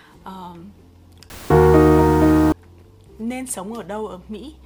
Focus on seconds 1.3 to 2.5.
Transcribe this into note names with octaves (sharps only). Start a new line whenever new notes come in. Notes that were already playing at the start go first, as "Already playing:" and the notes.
D#2 D#3 A#3 F#4
D#4
D#4
D#4